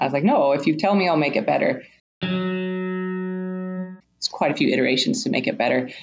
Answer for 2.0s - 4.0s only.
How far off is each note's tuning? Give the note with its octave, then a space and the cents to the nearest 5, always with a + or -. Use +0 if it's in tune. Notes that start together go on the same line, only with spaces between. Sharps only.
F#3 +0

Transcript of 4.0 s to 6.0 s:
It's quite a few iterations to make it better.